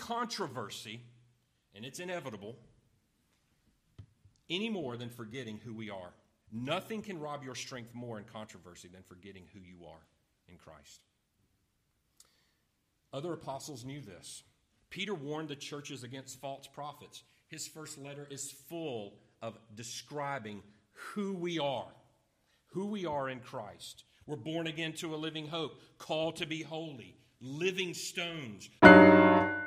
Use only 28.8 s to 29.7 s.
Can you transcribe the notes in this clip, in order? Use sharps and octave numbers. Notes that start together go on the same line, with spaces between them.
G2 F#3 D#4 F#6 C7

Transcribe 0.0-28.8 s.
controversy, and it's inevitable, any more than forgetting who we are. Nothing can rob your strength more in controversy than forgetting who you are in Christ. Other apostles knew this. Peter warned the churches against false prophets. His first letter is full of describing who we are, who we are in Christ. We're born again to a living hope, called to be holy, living stones,